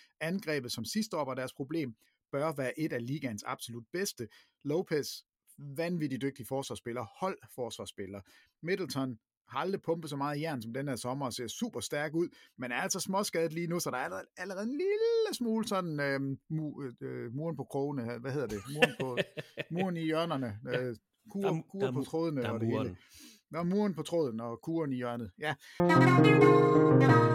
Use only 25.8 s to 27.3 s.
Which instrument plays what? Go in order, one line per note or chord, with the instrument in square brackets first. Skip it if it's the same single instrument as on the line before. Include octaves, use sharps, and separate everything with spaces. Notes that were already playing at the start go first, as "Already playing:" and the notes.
Already playing: [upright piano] F3
[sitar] D#4
[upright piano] C3
[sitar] D#4
F4
[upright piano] D#3
[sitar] G#4
[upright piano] D#3 [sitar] F4
[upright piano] D#3
C3
[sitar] C4
[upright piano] A#2 [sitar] D#4